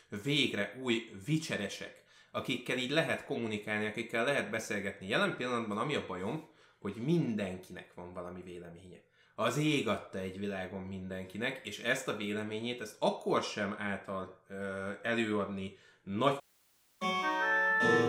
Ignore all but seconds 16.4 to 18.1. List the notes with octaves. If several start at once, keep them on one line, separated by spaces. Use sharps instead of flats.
F#3 C#6
D#4
A4
E2 A#2 D3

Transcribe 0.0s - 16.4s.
végre új vicseresek, akikkel így lehet kommunikálni, akikkel lehet beszélgetni. Jelen pillanatban ami a bajom, hogy mindenkinek van valami véleménye. Az ég adta egy világon mindenkinek, és ezt a véleményét, ezt akkor sem által ö, előadni nagy